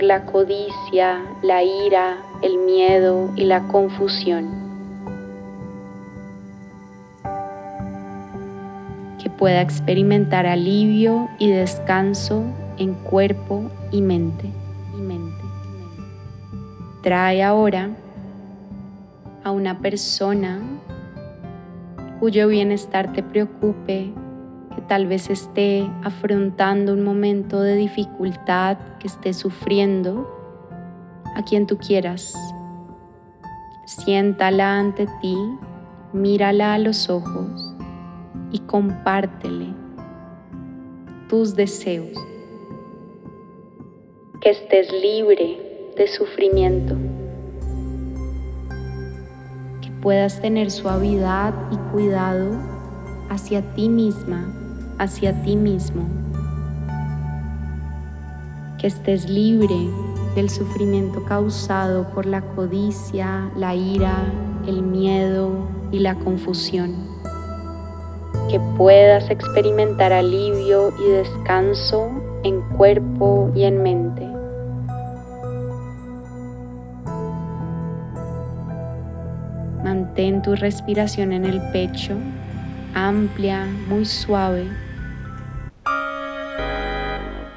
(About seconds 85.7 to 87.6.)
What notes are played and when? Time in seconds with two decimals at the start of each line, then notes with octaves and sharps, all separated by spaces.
85.86 C#4 D#5 D6 D#6 F6
86.58 G1 G#4 B4 G5